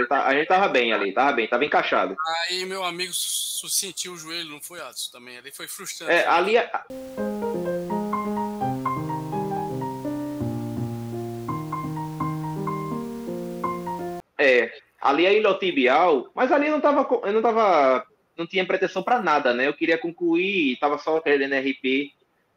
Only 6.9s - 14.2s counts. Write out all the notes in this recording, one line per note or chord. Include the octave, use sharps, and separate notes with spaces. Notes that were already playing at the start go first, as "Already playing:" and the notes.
Already playing: C4
G#3 C5
A#4
F3
C5
G#3 A#5
C6
G#3
A#5
C3 G5
C6
D#3
A#5
G3 G#5
G5
G#5
C3
A#5
D4
A#2
A#2
F4
D#3 C6
C6
D#3
A#5
D#3 C6
A#5
G3
C6
A#3
F3
F3 C6
A#5
F4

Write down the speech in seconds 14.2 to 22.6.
é ali é iliotibial, mas ali eu não tava, eu não tava, não tinha pretensão para nada, né? Eu queria concluir, tava só querendo RP.